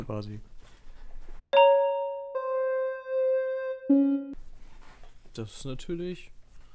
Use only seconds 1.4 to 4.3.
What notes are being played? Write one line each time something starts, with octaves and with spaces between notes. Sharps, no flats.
C#5 A#5
C5
C#4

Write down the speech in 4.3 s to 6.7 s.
Das ist natürlich.